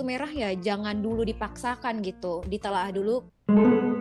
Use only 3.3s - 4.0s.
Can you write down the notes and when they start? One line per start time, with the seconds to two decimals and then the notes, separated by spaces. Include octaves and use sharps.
3.49 G#3
3.57 A4
3.64 B3